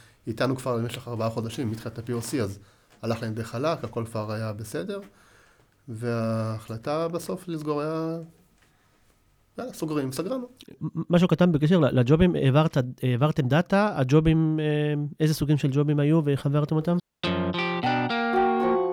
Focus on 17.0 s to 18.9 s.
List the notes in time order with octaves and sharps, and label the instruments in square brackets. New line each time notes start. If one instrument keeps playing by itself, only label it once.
[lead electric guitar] F#2 F3
F3 G4
[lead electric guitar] B2 D4 [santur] F#5 G5 A#5
[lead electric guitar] A#3
[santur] F#4 G5
F3 F#5 C#6